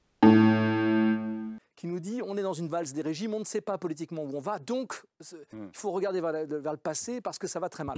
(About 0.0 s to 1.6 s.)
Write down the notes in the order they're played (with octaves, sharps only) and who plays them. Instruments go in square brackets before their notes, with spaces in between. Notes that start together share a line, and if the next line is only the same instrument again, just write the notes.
[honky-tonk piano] A2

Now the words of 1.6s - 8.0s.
qui nous dit on est dans une valse des régimes, on ne sait pas politiquement où on va, donc hmm. il faut regarder vers, le passé parce que ça va très mal.